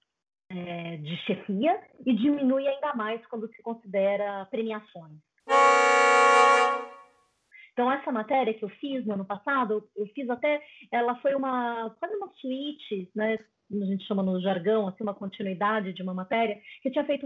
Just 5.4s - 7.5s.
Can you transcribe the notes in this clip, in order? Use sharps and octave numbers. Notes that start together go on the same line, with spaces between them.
B3 C#4 A#4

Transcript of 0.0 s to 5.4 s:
é, de chefia e diminui ainda mais quando se considera premiações.